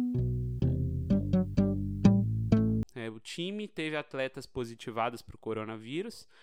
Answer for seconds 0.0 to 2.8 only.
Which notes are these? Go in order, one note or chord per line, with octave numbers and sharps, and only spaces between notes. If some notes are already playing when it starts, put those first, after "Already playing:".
Already playing: B3
B1 B2
E1 E2 C3
G1 G2 G3
F#3
G1 G2 G3
A1 A2 G3
A1 A2 A3